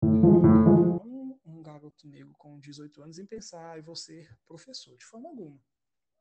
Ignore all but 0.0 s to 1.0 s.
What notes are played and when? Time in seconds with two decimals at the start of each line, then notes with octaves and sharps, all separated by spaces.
0.02 A2
0.23 F3 G#3
0.44 A2
0.66 F3 G#3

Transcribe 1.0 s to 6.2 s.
um, um garoto negro com 18 anos em pensar, ah, eu vou ser professor, de forma alguma.